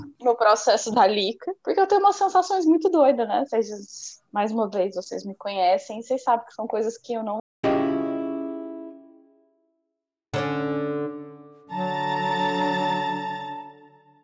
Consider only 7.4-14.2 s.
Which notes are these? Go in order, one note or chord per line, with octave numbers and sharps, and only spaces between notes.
C#4 E4 F4 G4 G#4 D#5
D3 C#4 D4
D3 F#3 A5 A#5 A6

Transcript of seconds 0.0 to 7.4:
no processo da Lica, porque eu tenho umas sensações muito doidas, né? Vocês, mais uma vez, vocês me conhecem, vocês sabem que são coisas que eu não